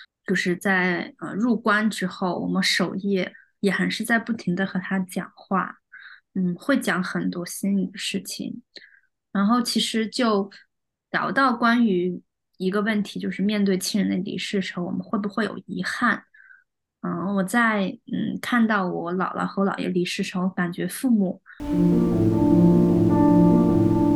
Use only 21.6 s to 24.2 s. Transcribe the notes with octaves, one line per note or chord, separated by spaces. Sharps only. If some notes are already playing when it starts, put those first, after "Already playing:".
Already playing: D4
F3
A#3
A2
D4
F3
A#3
A2
D4
F3
A#3
A2
D4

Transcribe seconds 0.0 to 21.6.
就是在呃入关之后，我们守夜也还是在不停的和他讲话。嗯，会讲很多心里的事情，然后其实就聊到关于一个问题，就是面对亲人的离世时候，我们会不会有遗憾？嗯，我在嗯看到我姥姥和姥爷离世时候，感觉父母